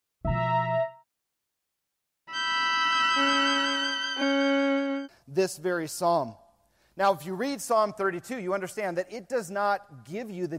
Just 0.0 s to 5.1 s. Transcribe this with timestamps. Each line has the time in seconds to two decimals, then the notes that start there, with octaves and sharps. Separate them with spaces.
0.25 B2 F3 E5 A#5
2.34 B5 E6 G6
3.17 C#4
4.17 C#4